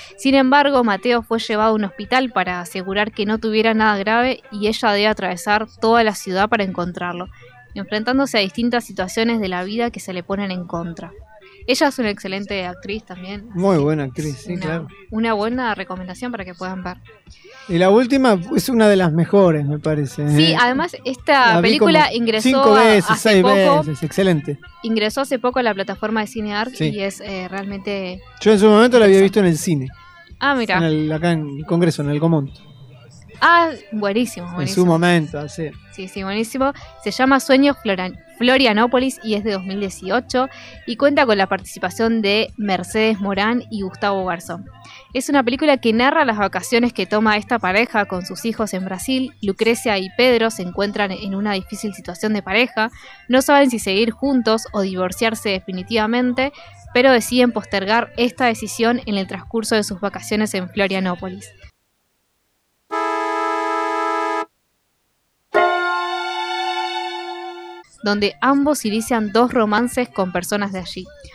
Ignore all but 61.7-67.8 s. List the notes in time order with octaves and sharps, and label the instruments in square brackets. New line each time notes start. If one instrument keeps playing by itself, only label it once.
[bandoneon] E4 G#4 A4
[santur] F4 [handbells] G#4 D#5 F5 [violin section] F#5 A5